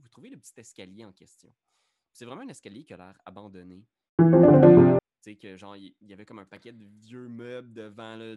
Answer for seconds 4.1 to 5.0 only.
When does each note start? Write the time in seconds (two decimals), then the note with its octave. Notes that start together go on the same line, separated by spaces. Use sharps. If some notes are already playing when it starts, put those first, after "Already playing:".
4.19 E3
4.33 F3 C4
4.43 D4
4.48 D3
4.53 C4
4.63 F3 D4
4.77 C3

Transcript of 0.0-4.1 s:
Vous trouvez le petit escalier en question. C'est vraiment un escalier qui a l'air abandonné.